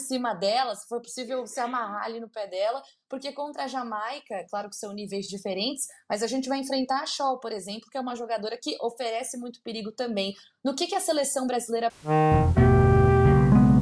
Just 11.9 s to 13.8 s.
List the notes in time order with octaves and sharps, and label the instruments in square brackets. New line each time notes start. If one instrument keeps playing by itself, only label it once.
[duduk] D#3
[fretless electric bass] E1 F2
[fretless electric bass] G1 B3 [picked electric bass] E2 B2 A3 [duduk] G4
[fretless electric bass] B1 C#3 A#3
[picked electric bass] G#3 B3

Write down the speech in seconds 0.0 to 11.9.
cima dela, se for possível se amarrar ali no pé dela, porque contra a Jamaica, claro que são níveis diferentes, mas a gente vai enfrentar a Shaw, por exemplo, que é uma jogadora que oferece muito perigo também. No que, que a seleção brasileira